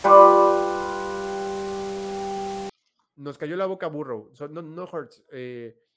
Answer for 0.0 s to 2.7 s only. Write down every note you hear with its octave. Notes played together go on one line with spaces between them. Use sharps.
G3 F4 G4 B4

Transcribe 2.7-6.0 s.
nos cayó la boca Burrow. no, no Hurts, eh,